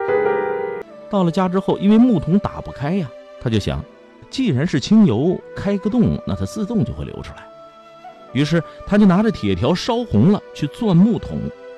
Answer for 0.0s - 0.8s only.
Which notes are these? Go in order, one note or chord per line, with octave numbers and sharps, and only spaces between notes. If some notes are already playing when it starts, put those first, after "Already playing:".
Already playing: G4 A#4
G#4 B4
G4 A#4